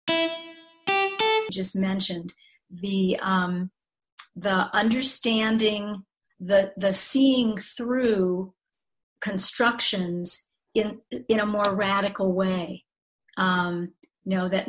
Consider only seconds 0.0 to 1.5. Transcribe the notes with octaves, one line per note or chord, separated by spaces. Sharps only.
E4
G4
A4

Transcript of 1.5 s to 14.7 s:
just mentioned. The, um, the understanding, the, the seeing through constructions in, in a more radical way. Um, you know, that